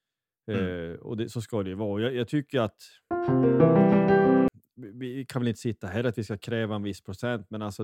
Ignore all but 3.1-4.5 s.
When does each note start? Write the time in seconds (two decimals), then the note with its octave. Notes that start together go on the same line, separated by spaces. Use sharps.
3.11 F4
3.28 C3
3.43 A#3
3.60 E3
3.76 G3
3.92 G3
4.08 G4
4.24 C4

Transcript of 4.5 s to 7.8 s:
vi kan väl inte sitta här att vi ska kräva en viss procent, men alltså